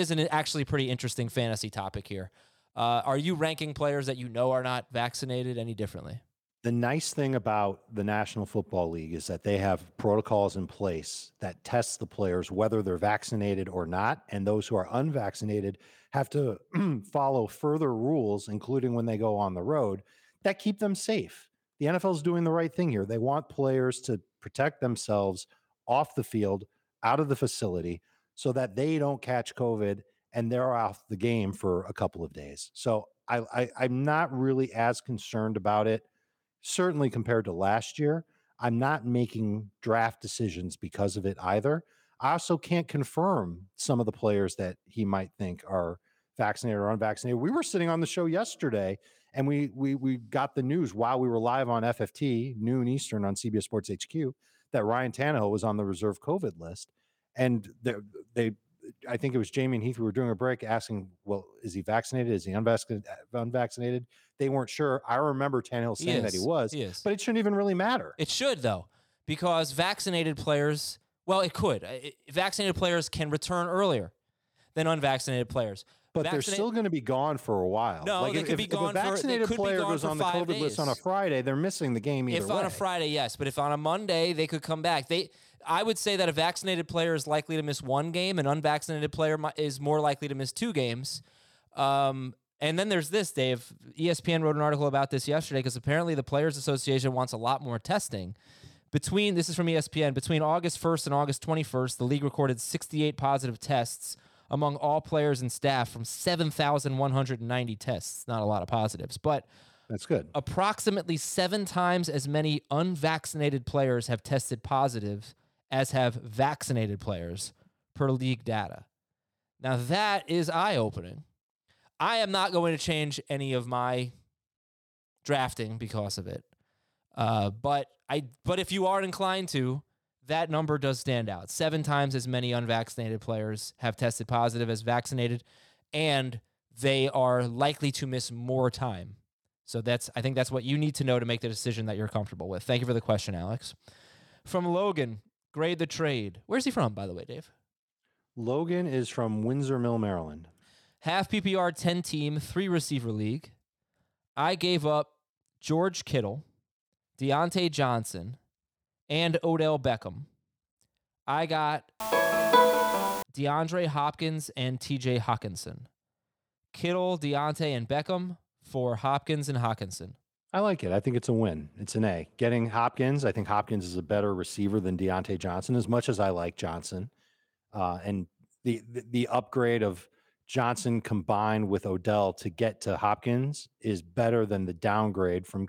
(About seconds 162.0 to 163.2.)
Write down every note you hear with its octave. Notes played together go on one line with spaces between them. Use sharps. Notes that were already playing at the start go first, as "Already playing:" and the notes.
Already playing: A3
E3 C#5
A3
A3 B4
A3
G3